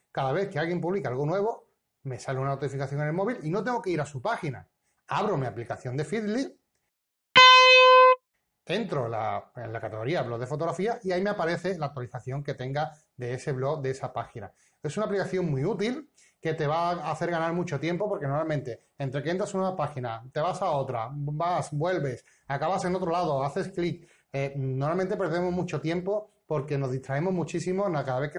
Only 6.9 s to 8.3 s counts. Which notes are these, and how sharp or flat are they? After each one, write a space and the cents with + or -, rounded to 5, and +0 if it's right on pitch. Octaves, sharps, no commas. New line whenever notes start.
C5 -40